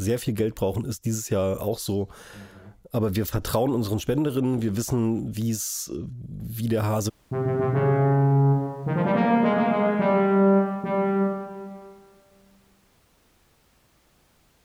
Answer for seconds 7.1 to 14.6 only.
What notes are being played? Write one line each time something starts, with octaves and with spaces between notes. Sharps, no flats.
C3
C3
C3
C#3
D#3
F3
G3
A#3
G#3
A#3
G#3
G3
G3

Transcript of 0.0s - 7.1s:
sehr viel Geld brauchen, ist dieses Jahr auch so. Aber wir vertrauen unseren Spenderinnen, wir wissen, wie es, wie der Hase